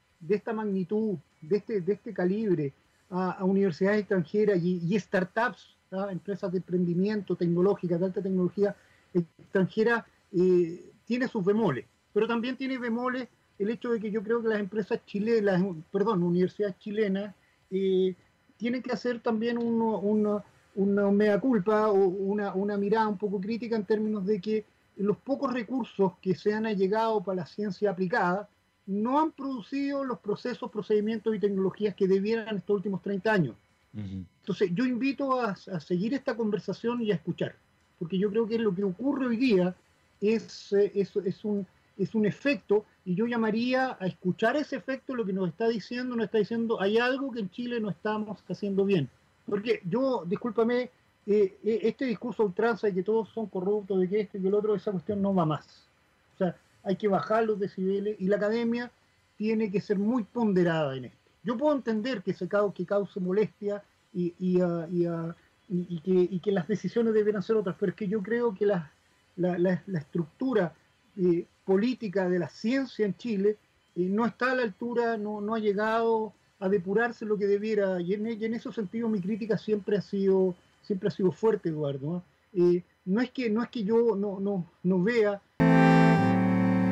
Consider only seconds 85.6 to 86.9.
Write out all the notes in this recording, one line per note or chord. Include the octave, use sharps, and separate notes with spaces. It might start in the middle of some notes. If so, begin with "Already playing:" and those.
Already playing: E3 A3 C4
G4
A2 F#3 C4